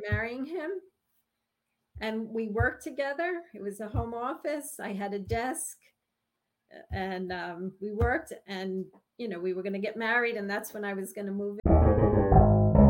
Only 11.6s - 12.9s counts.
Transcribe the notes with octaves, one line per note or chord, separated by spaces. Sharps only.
D#2
G#2
G#2
G2
G#1
C#2